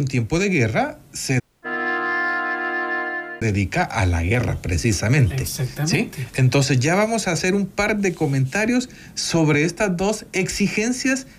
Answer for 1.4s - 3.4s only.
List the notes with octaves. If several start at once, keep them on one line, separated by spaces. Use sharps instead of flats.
D#3 B3 E4 F4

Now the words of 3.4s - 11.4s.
dedica a la guerra, precisamente. Exactamente. ¿sí? Entonces ya vamos a hacer un par de comentarios sobre estas dos exigencias